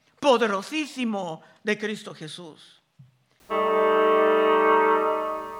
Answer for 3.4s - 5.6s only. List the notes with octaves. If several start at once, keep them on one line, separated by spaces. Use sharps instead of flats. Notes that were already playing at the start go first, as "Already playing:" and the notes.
G3 A3 D#4